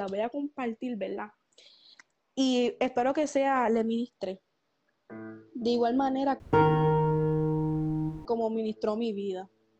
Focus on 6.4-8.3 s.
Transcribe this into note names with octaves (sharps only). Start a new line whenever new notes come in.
D#3 A#4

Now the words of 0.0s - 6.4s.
las voy a compartir, ¿verdad? Y espero que sea, le ministre. De igual manera